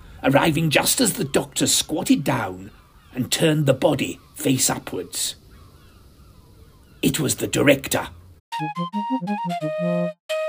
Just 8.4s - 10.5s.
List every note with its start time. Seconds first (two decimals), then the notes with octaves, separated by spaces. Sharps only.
8.52 A#5
8.59 D#3 G#5
8.76 F3 C6
8.93 G#3 A#5
9.10 C4
9.20 F3
9.27 G#3 G#5
9.38 A#5
9.44 F3
9.50 F5
9.61 D#3 D#5
9.79 F3
10.29 D#5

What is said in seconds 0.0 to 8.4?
arriving just as the doctor squatted down and turned the body face upwards. It was the director,